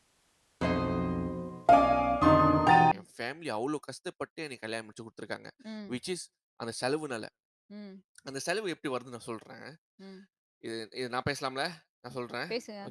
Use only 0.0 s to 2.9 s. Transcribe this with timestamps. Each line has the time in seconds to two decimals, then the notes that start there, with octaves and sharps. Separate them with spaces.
0.61 B1 F2 B2 C5 D#5
1.69 B1 C#4 D5 D#5 F5 G#5
2.21 F2 B2 D3 D#3 D4 D#4 C6 D#6
2.67 B2 E3 F#5 G5 A#5 A6 D#7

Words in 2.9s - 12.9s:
என் ஃபேமிலி அவ்ளோ கஷ்டப்பட்டு எனக்கு கல்யாணம் முடிச்சு குடுத்துருக்காங்க. ம். which is அந்த செலவுனால. ம். அந்த செலவு எப்படி வருதுன்னு நான் சொல்றேன். ம். இது இது நான் பேசலாம்ல? நான் சொல்றேன். பேசுங்க.